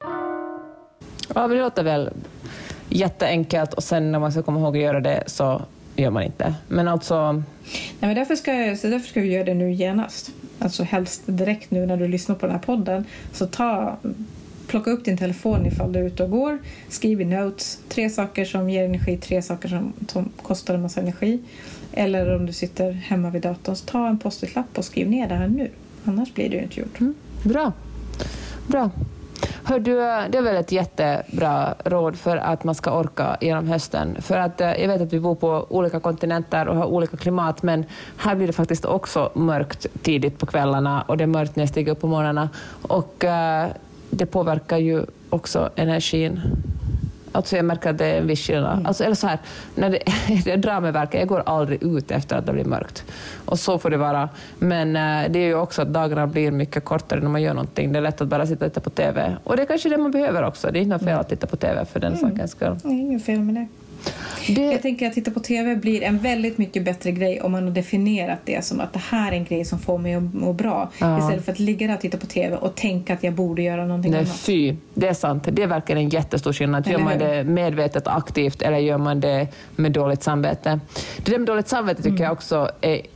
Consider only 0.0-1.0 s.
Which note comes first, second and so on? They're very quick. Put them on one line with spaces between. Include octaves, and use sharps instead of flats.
D5 D#4 F4 E5 F#5